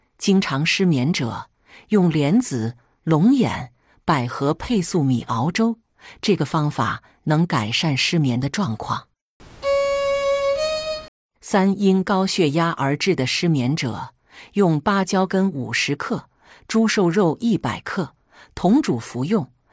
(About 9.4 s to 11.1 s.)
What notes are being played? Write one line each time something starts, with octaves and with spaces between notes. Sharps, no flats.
C#5
D#5